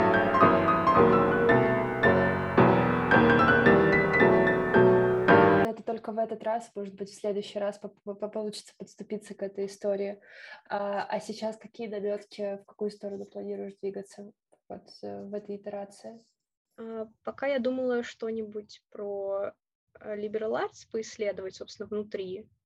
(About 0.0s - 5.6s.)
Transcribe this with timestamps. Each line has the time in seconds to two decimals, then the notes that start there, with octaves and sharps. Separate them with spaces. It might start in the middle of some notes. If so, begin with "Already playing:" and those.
Already playing: A1 G2 F#3 A3
0.14 G6
0.34 C6
0.41 G1 F#2 E3 D#6
0.68 D#6
0.87 C6
0.95 E1 D#2 D#3 F#3 D#6
1.13 E6
1.31 F#6
1.49 C2 B2 A3 A6
2.03 F#1 F#2 F#3 A6
2.57 E1 E2 B2 F#3
3.11 E1 D#2 D#3 G6
3.30 G6
3.39 E6
3.48 F#6
3.66 E2 D#3 G3 A6
3.92 B6
4.13 B6
4.20 E2 B2 F#3 A3 A6
4.47 A6
4.74 B1 B2 F#3 A3 G6
5.28 A1 G2 D#3 G3 G6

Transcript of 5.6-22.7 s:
это только в этот раз, может быть, в следующий раз получится подступиться к этой истории. А, а сейчас какие наметки, в какую сторону планируешь двигаться вот, э, в этой итерации? А, пока я думала что-нибудь про э, liberal arts поисследовать, собственно, внутри,